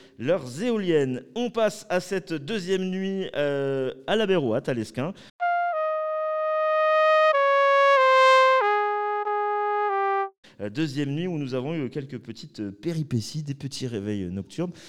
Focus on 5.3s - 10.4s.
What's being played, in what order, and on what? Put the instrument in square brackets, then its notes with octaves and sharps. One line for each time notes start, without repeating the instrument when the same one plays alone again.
[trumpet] F5
D#5
C#5
C5
G#4
G#4
G4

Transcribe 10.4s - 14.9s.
Deuxième nuit où nous avons eu quelques petites péripéties, des petits réveils nocturnes.